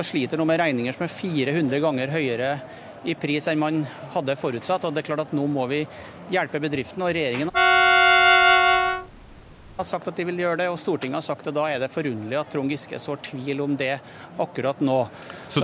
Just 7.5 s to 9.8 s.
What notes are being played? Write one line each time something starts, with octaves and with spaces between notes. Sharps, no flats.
F#4 F5